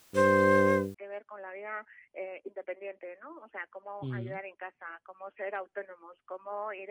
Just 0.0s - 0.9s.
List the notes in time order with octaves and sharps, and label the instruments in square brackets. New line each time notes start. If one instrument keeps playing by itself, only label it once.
[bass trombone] G2 [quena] C5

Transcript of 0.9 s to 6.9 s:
que ver con la vida eh, independiente, ¿no? O sea, cómo ayudar en casa, cómo ser autónomos, cómo ir